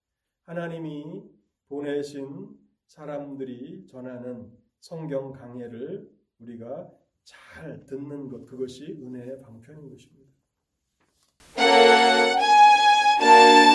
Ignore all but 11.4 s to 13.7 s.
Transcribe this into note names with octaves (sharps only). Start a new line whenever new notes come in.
A#3 C#4 F#4 A4 F#5
G#5
A#3 D4 F#4 A5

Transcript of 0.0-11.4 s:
하나님이 보내신 사람들이 전하는 성경 강해를 우리가 잘 듣는 것, 그것이 은혜의 방편인 것입니다.